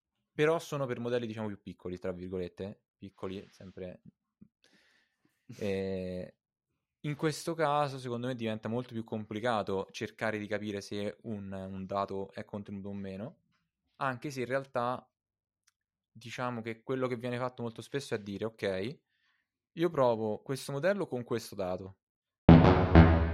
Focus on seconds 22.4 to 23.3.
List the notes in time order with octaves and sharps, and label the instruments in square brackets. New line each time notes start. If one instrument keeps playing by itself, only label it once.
[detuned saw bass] E2
F#2
E2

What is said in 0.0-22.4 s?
però sono per modelli diciamo più piccoli, tra virgolette, piccoli, sempre... Eh, in questo caso, secondo me, diventa molto più complicato cercare di capire se un, un dato è contenuto o meno, anche se in realtà diciamo che quello che viene fatto molto spesso è dire ok, io provo questo modello con questo dato